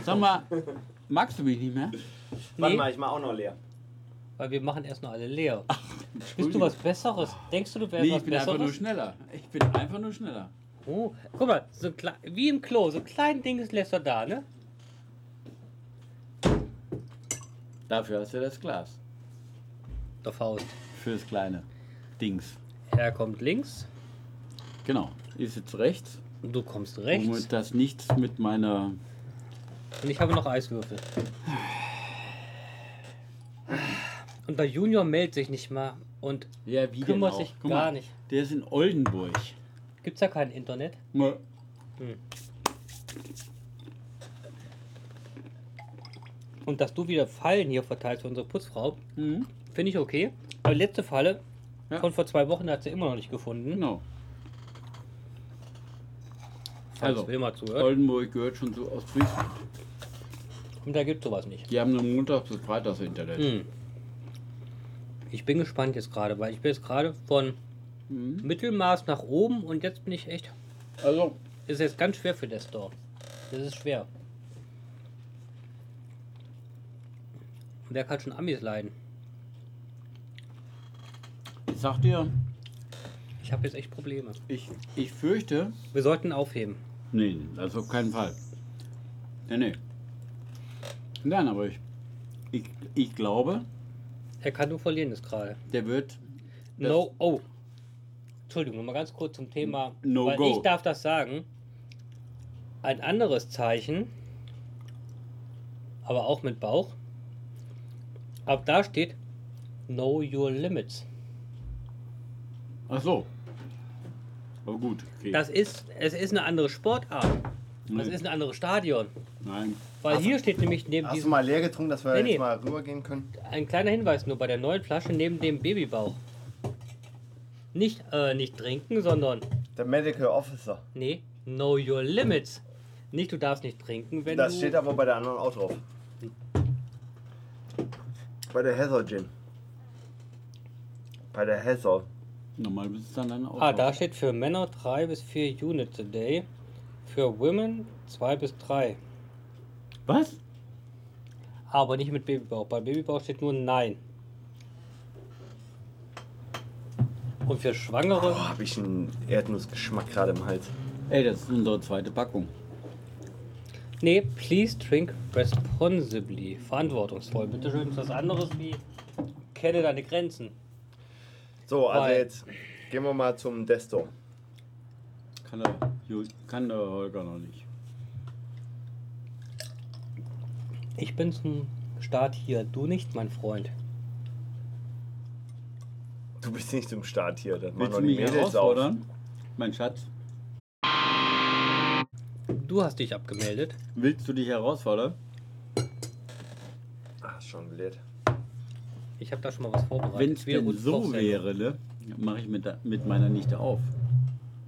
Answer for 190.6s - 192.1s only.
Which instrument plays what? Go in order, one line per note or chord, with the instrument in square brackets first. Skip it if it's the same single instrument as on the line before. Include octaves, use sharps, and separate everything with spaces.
[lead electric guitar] C3 D#3